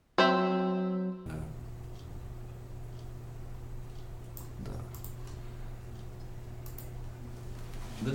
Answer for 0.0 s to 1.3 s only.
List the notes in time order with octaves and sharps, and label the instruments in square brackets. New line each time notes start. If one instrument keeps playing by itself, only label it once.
[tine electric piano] F#3 [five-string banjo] C4 C5 E5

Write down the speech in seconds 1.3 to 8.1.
där. Det